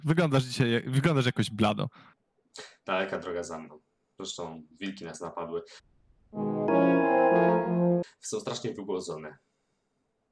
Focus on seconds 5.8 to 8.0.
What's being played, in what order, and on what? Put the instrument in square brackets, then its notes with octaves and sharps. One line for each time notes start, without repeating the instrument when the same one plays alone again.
[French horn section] B2 D#3 G#3
[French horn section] F3 C#4 [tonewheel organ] E4 A#4 G#5
[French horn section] C4
F3 A3
F3